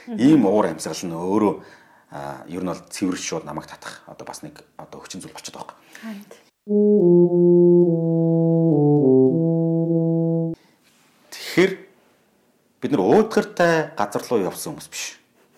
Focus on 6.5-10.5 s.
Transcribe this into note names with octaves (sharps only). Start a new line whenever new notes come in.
G#3
F3
F3
E3
D3
C3
E3
E3